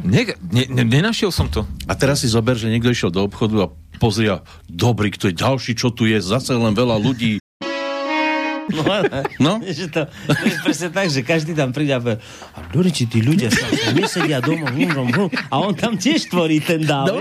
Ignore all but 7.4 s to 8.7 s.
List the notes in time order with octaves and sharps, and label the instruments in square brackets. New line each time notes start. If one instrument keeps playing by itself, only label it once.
[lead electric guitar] C#4 [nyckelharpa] E4
[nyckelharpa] D#4